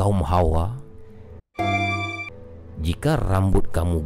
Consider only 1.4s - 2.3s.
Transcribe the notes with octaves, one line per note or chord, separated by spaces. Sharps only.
G2 E4 F5 D6